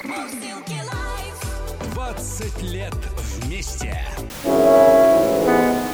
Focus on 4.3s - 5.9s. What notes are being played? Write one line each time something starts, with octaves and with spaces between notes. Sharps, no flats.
G#1 F#2 C#3 E3 C#4 E4
A1 G#2 E3
G#3 B3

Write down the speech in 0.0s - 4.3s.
Мурзилки Live. 20 лет вместе